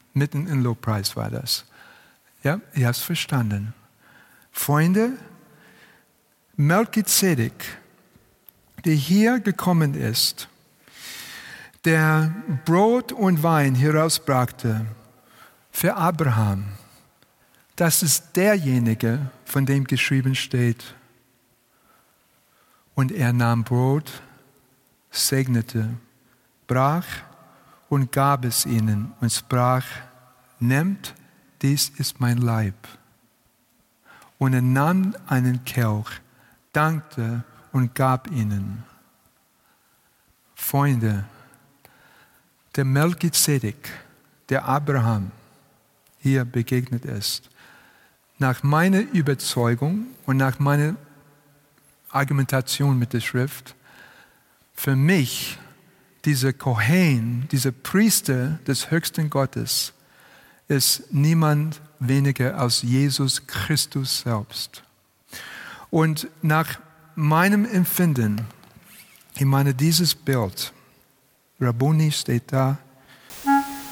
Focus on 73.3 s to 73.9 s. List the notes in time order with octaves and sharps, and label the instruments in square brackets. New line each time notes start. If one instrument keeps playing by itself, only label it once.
[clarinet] C#4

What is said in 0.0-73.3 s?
Mitten in Lobpreis war das. Ja, ich habe es verstanden. Freunde, Melchizedek, der hier gekommen ist, der Brot und Wein herausbrachte für Abraham, das ist derjenige, von dem geschrieben steht, und er nahm Brot, segnete, brach und gab es ihnen und sprach, nehmt, dies ist mein Leib. Und er nahm einen Kelch, dankte und gab ihnen. Freunde, der Melchizedek, der Abraham hier begegnet ist, nach meiner Überzeugung und nach meiner Argumentation mit der Schrift. Für mich, dieser Kohen, dieser Priester des höchsten Gottes, ist niemand weniger als Jesus Christus selbst. Und nach meinem Empfinden, ich meine dieses Bild, Rabboni steht da,